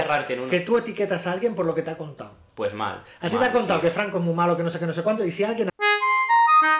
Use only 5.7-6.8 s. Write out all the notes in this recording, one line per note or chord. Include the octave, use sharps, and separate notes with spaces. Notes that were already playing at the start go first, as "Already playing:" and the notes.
G#4
C6
A#5
D#6
D#4